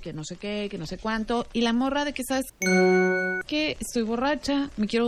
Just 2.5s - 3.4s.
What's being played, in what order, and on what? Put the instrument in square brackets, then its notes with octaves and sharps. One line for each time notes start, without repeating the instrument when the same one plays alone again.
[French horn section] F#3 [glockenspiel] F#6 C#7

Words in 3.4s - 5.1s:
qué? Estoy borracha, me quiero